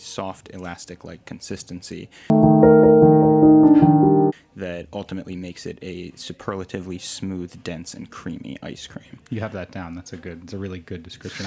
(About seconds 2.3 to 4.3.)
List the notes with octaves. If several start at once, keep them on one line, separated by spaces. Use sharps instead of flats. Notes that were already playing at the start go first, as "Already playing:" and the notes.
Already playing: D#3 A3
D#3
A#4
A#4
D#3
A#4
D#4
D4
D#3
G3